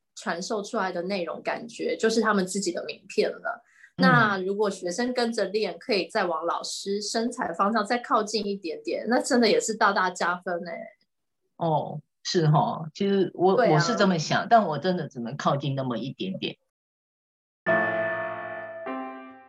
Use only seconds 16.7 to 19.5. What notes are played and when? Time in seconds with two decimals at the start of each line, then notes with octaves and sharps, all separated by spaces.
17.66 A#1 A2 F3 E5 A6
18.86 C4 G4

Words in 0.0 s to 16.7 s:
传授出来的内容，感觉就是他们自己的名片了。嗯、那如果学生跟着练，可以再往老师身材方向再靠近一点点，那真的也是大大加分哎。哦，是哈，其实我、啊、我是这么想，但我真的只能靠近那么一点点，